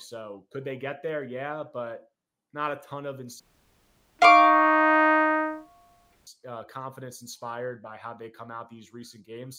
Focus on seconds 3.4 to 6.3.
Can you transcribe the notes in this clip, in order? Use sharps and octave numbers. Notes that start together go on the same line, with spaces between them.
D#4 F5 C#6 D6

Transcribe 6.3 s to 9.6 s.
uh, confidence inspired by how they come out these recent games.